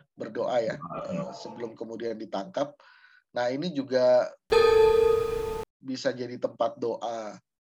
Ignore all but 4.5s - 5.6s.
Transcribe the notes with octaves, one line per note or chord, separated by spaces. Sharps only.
A4 A#4 A5 D#6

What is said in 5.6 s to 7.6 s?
bisa jadi tempat doa